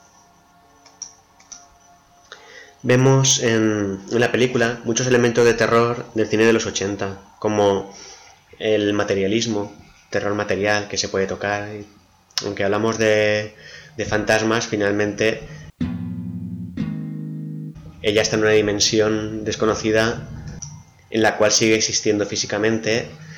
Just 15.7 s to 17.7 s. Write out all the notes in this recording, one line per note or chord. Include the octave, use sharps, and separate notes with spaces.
F#2 A2 F3 B3
D#3 G#3 A#3 C4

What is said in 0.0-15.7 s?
Vemos en, la película muchos elementos de terror del cine de los 80, como el materialismo, terror material que se puede tocar. Aunque hablamos de, fantasmas, finalmente